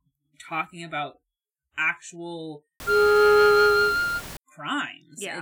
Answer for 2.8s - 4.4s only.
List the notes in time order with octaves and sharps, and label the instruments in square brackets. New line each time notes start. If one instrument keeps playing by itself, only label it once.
[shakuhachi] G#4 [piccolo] F6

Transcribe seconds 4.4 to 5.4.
crimes. Yeah.